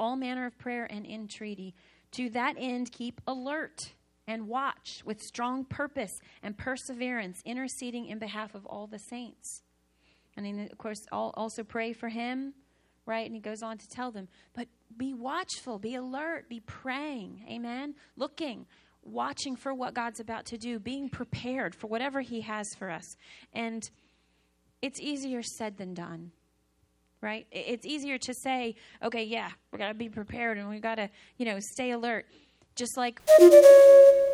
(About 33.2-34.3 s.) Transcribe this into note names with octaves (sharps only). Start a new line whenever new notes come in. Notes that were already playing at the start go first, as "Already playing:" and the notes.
D#5
F4
D5
C#5